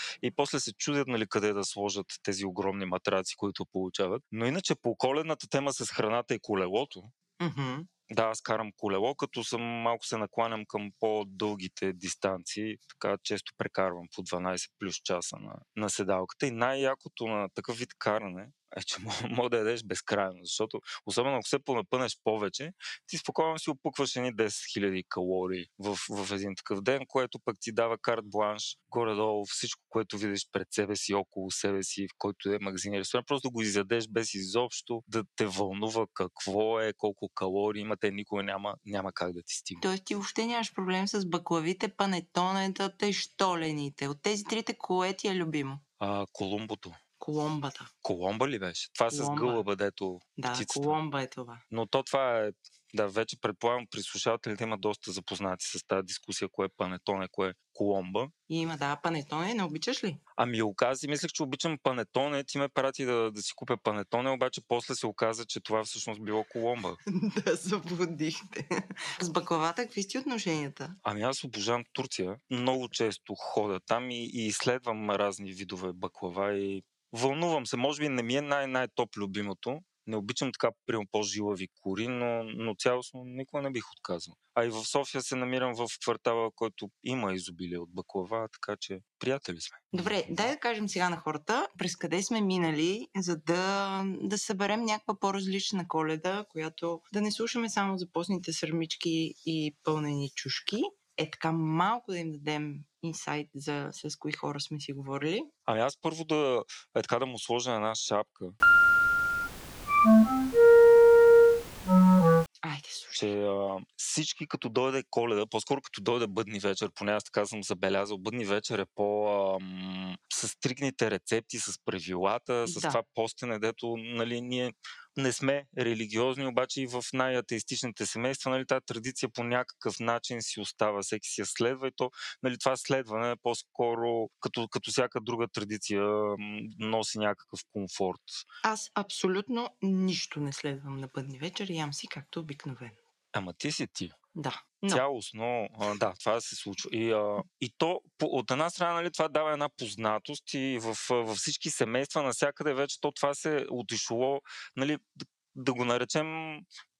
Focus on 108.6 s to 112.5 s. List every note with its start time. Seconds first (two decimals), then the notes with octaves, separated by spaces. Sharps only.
108.63 F6
109.89 D6
110.05 A3
110.24 C4
110.54 A#4
111.87 F#3
112.20 E3